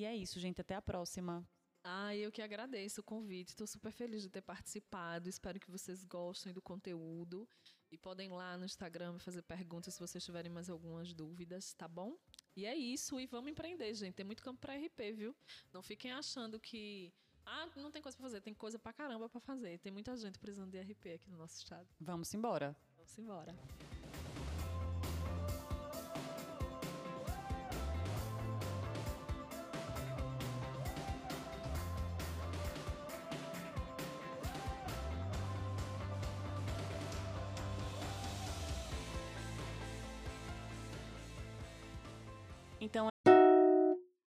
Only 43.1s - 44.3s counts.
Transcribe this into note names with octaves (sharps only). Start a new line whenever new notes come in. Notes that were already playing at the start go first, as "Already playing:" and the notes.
D#4 F#4 E5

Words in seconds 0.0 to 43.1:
é isso, gente, até a próxima. Ah, eu que agradeço o convite. Estou super feliz de ter participado. Espero que vocês gostem do conteúdo. E podem ir lá no Instagram fazer perguntas se vocês tiverem mais algumas dúvidas, tá bom? E é isso. E vamos empreender, gente. Tem muito campo para RP, viu? Não fiquem achando que ah, não tem coisa pra fazer. Tem coisa pra caramba pra fazer. Tem muita gente precisando de RP aqui no nosso estado. Vamos embora. Vamos embora. Então